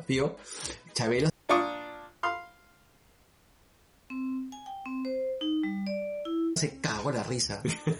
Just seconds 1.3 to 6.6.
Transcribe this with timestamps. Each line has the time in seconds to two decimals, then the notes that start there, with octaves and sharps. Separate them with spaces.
1.49 A#2 D4 F4 C#6 D#6
2.23 F5 C6
4.10 C4
4.52 G#5
4.66 G5
4.86 C4
5.05 C5
5.41 D#4
5.63 G3
5.87 D5
6.25 E4